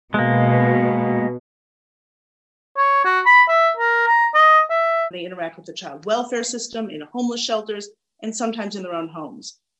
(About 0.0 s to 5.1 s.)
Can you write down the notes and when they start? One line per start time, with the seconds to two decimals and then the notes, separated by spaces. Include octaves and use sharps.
0.14 B2 G#3 A#3
2.77 C#5
3.05 F#4
3.26 B5
3.49 E5
3.77 A#4
4.07 A#5
4.34 D#5
4.70 E5